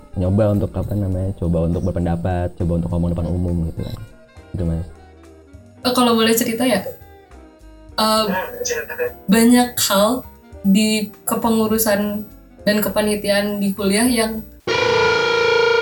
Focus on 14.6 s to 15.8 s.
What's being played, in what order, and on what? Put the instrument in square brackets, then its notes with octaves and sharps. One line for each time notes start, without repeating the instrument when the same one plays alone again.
[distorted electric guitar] A#4 B4